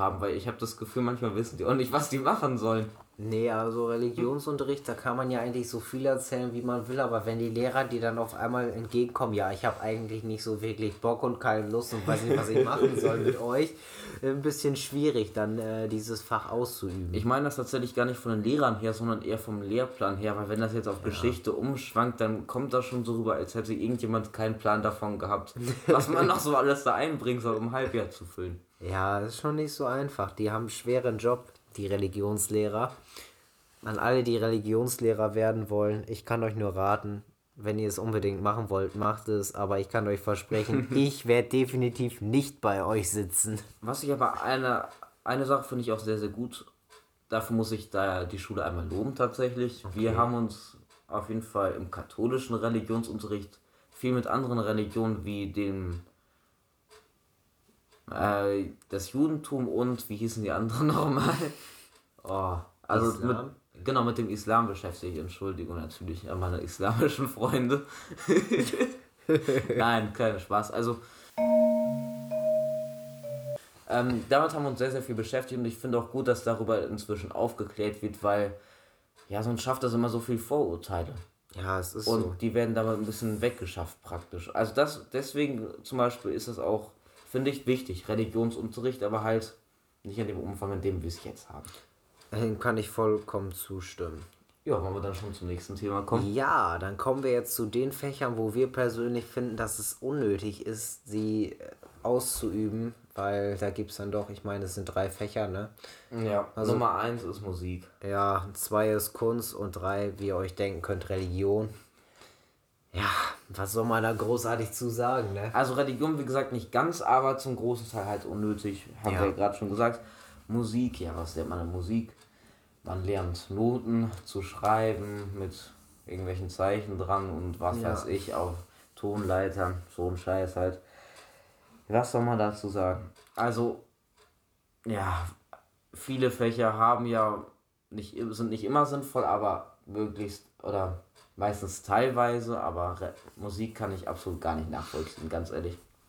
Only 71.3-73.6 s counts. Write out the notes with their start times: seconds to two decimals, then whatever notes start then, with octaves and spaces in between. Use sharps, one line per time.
71.38 A#3 D#5
71.85 C#3
72.31 C#3 D#5
72.77 C#3
73.23 C3 D5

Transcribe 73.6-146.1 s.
ähm, damit haben wir uns sehr, sehr viel beschäftigt und ich finde auch gut, dass darüber inzwischen aufgeklärt wird, weil ja, sonst schafft das immer so viel Vorurteile. Ja, es ist und so. die werden damit ein bisschen weggeschafft praktisch. Also das, deswegen zum Beispiel ist das auch, finde ich, wichtig, Religionsunterricht, aber halt nicht in dem Umfang, in dem wir es jetzt haben. Dem kann ich vollkommen zustimmen. Ja, wollen wir dann schon zum nächsten Thema kommen? Ja, dann kommen wir jetzt zu den Fächern, wo wir persönlich finden, dass es unnötig ist, sie äh, auszuüben, weil da gibt es dann doch, ich meine, es sind drei Fächer, ne? Ja, also, Nummer eins ist Musik. Ja, zwei ist Kunst und drei, wie ihr euch denken könnt, Religion. Ja, was soll man da großartig zu sagen, ne? Also Religion, wie gesagt, nicht ganz, aber zum großen Teil halt unnötig, haben ja. wir ja gerade schon gesagt. Musik, ja, was lernt man in Musik? Man lernt Noten zu schreiben mit irgendwelchen Zeichen dran und was ja. weiß ich, auf Tonleitern, so ein Scheiß halt. Was soll man dazu sagen? Also, ja, viele Fächer haben ja nicht, sind nicht immer sinnvoll, aber möglichst oder meistens teilweise, aber Re Musik kann ich absolut gar nicht nachvollziehen, ganz ehrlich.